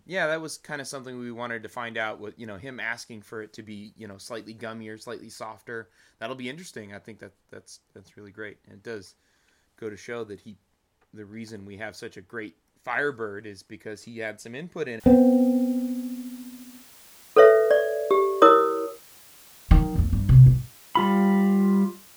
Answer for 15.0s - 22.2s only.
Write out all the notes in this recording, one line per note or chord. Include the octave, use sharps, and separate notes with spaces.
B3 C4
A4 B4 C#5 E5
D5
G4
E4 A#4 C#5 D#6
D#3 F#3
F2 A3
G2
C3
G2
G3 F4 B5